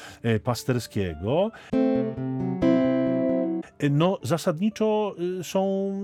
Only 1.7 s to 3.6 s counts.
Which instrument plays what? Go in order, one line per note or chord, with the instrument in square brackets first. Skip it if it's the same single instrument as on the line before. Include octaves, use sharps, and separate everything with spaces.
[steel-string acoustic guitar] A3 C4
C3
C3
F#3
C3 C4 E4
C3
F#3
F#3